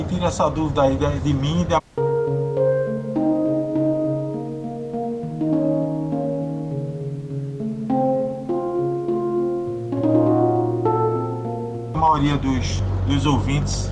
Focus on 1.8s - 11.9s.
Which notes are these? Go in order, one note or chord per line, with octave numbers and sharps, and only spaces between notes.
C#3 A#4
C#3
C#3 C5
A3
C4 D#4
C#3 D#4
C#3 D#4
C#3
A#3
A#3
A#3
D#3
D#4
D#3 C#4
D#3
A#3 C#4
D#3
C#3
C#3
C#3
A3
C#3 C4
A3
C4 F4
C#3
A3 F4
C4
A#2
A#2 C#4
D#4
F4
A#2 F#4
A#2
A#2 A4
C4
A#3
A#2